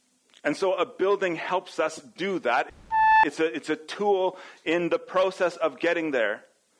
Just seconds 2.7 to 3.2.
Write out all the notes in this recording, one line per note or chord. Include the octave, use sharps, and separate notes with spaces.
A5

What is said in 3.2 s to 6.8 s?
It's a, it's a tool in the process of getting there.